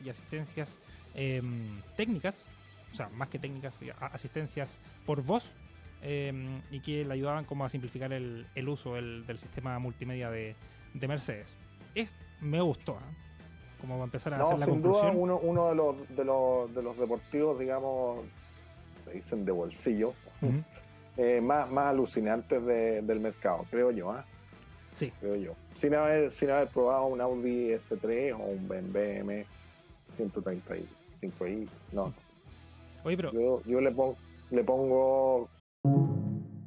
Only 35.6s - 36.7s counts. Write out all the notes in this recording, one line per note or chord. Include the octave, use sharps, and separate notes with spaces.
C#3
E3
G#2